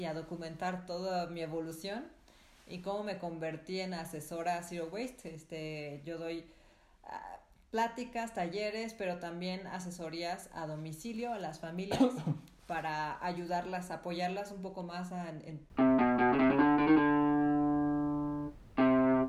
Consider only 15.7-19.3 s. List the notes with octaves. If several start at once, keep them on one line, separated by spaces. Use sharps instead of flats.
C3
B2
B2
C#3
C3
C#3
D3
D3
D#3
D3
C3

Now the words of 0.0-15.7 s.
y a documentar toda mi evolución y cómo me convertí en asesora Zero Waste. Este, yo doy ah, pláticas, talleres, pero también asesorías a domicilio a las familias para ayudarlas, apoyarlas un poco más en